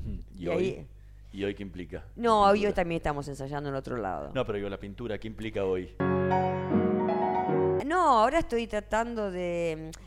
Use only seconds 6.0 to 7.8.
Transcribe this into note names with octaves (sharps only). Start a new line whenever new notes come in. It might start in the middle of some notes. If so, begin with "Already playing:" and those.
Already playing: F#2 C#3 F#3 C#4 G#6
F#5 A#5
G#2 F#3 A#3 D#4
A#5
E5 G#5
F#5 A#5
F#5 A#5
F#2 D#3 F#3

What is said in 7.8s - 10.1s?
No, ahora estoy tratando de,